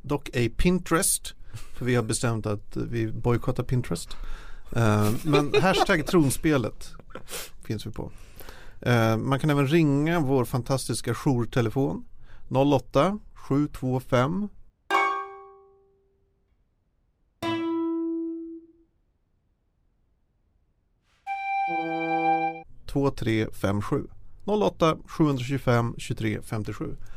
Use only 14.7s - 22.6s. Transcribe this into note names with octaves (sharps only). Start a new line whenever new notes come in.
G4 C#6
E4
G5
E3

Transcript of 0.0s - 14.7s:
Dock ej Pinterest. För vi har bestämt att vi bojkottar Pinterest. Eh, men hashtag tronspelet finns vi på. Eh, man kan även ringa vår fantastiska jourtelefon 08 725